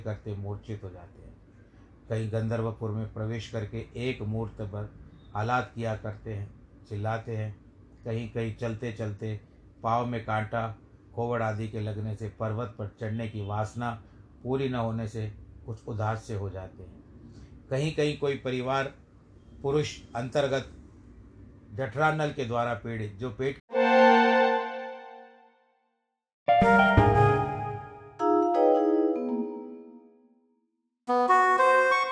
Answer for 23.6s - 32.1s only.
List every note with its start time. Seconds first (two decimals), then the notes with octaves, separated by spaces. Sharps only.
23.73 A#3 C5 F#5 G5 A5
26.48 D5 F5
26.62 G3 A#4
26.79 E5 G5
26.97 D2 G#2 D4 G#4
27.14 A2 C#3 G#4
28.19 D#4 F4 G#4 F5 A#5 E6
28.43 F5
28.54 D#4 G#4 B4 C#5 D#5 G5
28.75 D#4 E4 G#4
29.16 B3
29.29 A#3
31.09 B3
31.29 F#4
31.58 C5
31.91 C#6